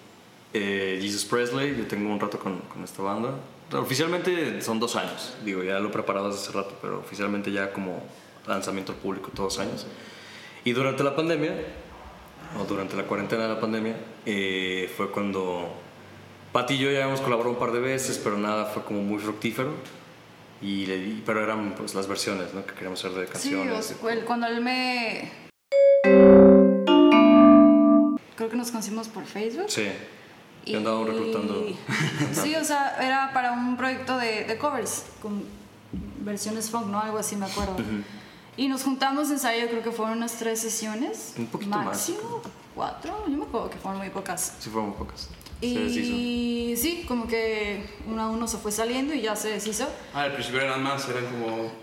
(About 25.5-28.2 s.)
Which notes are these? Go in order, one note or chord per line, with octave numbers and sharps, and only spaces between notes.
C#5
G3 C4 G4 C5 C#5
D4 F4 D#5 A5
A3 B3 D4 E5 D6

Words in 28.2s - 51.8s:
Creo que nos conocimos por Facebook. Sí. Y andaba reclutando. Sí, o sea, era para un proyecto de, de, covers, con versiones funk, ¿no? Algo así, me acuerdo. Uh -huh. Y nos juntamos en ensayo, creo que fueron unas tres sesiones. Un poquito máximo, más. cuatro. Yo me acuerdo que fueron muy pocas. Sí, fueron muy pocas. Se deshizo. Y sí, como que uno a uno se fue saliendo y ya se deshizo. Ah, al principio eran más, eran como.